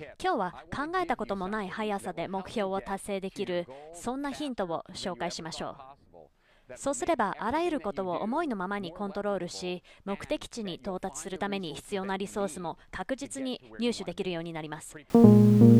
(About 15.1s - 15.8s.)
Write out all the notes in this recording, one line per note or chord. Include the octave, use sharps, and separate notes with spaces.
A#3
A#2 G#3
A#2 A#3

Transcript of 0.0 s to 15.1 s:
今日は考えたこともない速さで目標を達成できる、そんなヒントを紹介しましょう。そうすればあらゆることを思いのままにコントロールし目的地に到達するために必要なリソースも確実に入手できるようになります。